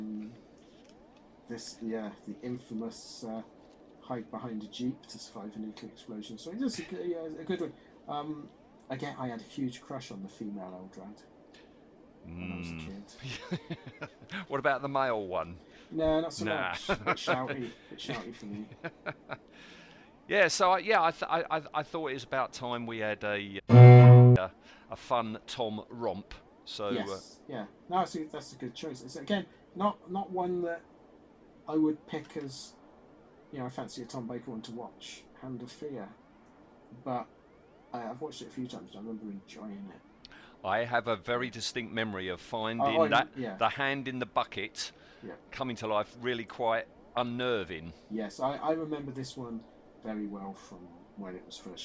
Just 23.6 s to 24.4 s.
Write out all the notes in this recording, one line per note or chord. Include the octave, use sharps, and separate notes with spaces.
B2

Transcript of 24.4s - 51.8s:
uh, a fun Tom romp. So uh, yes, yeah. No, see, that's a good choice. It's again not not one that I would pick as, you know, I fancy a Tom Baker one to watch, Hand of Fear, but uh, I've watched it a few times. and I remember enjoying it. I have a very distinct memory of finding Oh, oh, that yeah. the hand in the bucket Yeah. coming to life really quite unnerving. Yes, I, I remember this one very well from when it was first